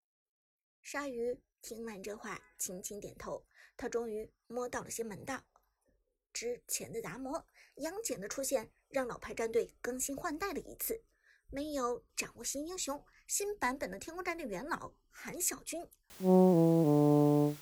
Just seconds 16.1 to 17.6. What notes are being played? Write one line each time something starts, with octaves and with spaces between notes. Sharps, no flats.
F#3
E3
D3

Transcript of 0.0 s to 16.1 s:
鲨鱼听完这话，轻轻点头。他终于摸到了些门道。之前的达摩、杨戬的出现，让老牌战队更新换代了一次，没有掌握新英雄，新版本的天空战队元老韩小军